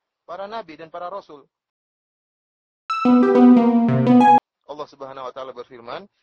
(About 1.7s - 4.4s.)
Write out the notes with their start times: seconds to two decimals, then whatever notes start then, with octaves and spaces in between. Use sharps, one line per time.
2.90 E6
3.05 B3
3.23 G4
3.35 B3
3.56 A#3
3.88 C3
4.07 B3
4.20 G#5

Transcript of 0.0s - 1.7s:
para nabi dan para rasul.